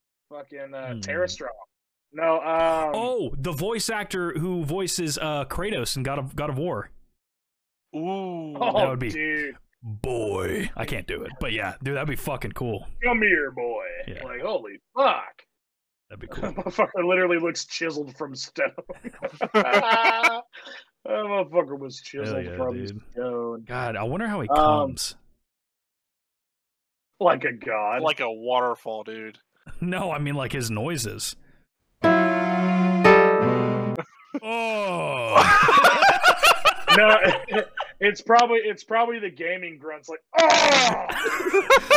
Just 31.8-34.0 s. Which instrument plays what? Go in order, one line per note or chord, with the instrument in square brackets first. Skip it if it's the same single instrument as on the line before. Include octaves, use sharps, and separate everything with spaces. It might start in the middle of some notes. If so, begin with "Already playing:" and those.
[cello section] F#3 F4 [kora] E4
[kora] G3 A4 D#5
[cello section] B2 G#3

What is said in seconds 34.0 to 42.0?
oh, no, it's probably it's probably the gaming grunts like ah!